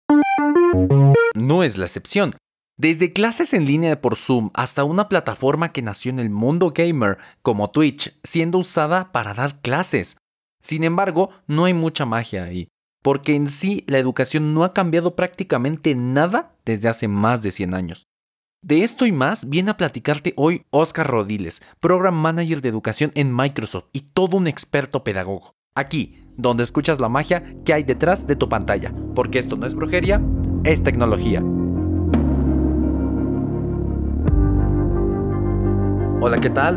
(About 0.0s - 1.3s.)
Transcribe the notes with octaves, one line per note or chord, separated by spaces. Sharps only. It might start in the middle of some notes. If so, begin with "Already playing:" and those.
D4
G5
D4
F4
F#2
C#3
A#4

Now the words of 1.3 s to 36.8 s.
no es la excepción. Desde clases en línea por Zoom hasta una plataforma que nació en el mundo gamer como Twitch, siendo usada para dar clases. Sin embargo, no hay mucha magia ahí, porque en sí la educación no ha cambiado prácticamente nada desde hace más de 100 años. De esto y más viene a platicarte hoy Oscar Rodiles, Program Manager de Educación en Microsoft y todo un experto pedagogo. Aquí, donde escuchas la magia que hay detrás de tu pantalla, porque esto no es brujería, es tecnología. Hola, ¿qué tal?